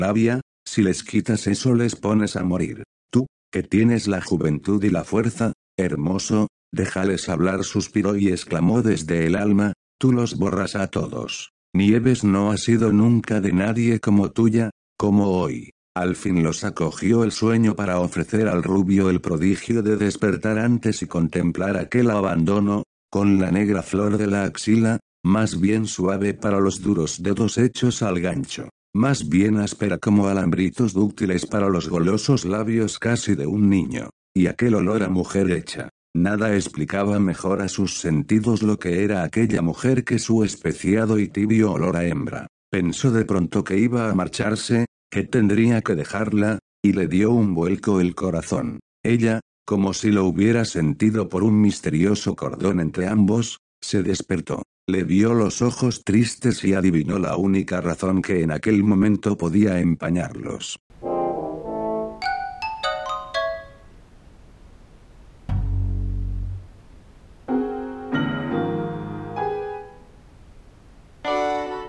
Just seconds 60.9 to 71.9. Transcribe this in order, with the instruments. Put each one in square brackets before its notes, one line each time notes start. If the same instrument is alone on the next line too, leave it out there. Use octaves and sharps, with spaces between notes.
[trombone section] A#2 D3 F3 G#3 C4
D#2 E3
A1 E3 A3
[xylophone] F#5 G5 F#6
A5
C#5 D#5 F#5 D#6 F#6 F#7
C6 D#6
C#5 E5 C#6 G#6
[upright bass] F#1
[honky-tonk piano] C4 F#4 G#4 A#4
A1 E2 D3 F6 A#6 F#7
G#2 D#3 F3 A#3
G4 G#4 B4 G#5
[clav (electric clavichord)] D4 D5 [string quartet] F#4 A4 B5 [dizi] F#5